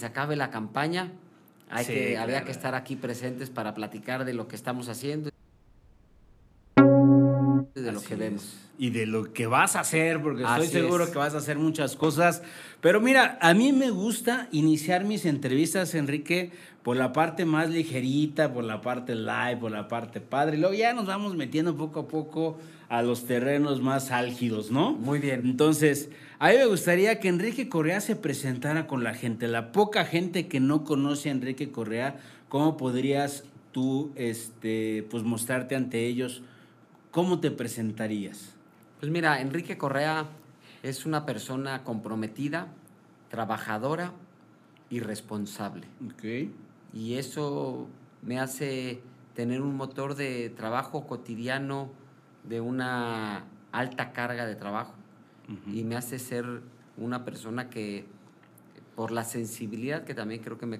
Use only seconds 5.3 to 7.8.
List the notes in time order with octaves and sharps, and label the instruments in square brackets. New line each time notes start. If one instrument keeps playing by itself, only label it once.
[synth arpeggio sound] C3 C#4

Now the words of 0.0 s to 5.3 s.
se acabe la campaña, hay Sí, que, había que estar aquí presentes para platicar de lo que estamos haciendo